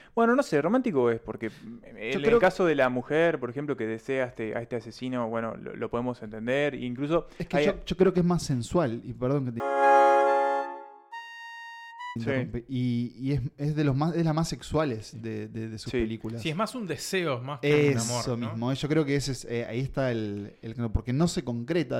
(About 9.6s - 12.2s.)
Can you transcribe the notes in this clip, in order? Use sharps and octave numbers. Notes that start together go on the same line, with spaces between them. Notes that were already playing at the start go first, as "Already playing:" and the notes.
Already playing: C#4 F4 G#4
G#5
A5
A#5
B5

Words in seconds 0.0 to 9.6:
bueno, no sé, romántico es porque en el caso de la mujer, por ejemplo, que desea a este, a este asesino, bueno, lo, lo podemos entender. Incluso Es que hay- yo, yo creo que es más sensual, y perdón que te